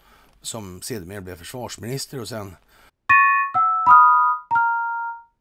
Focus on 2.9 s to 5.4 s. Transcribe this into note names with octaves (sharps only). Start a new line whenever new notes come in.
C#6 A6 A#6 D#7
F#5 E6
B5 D#6 F6
A#5 F6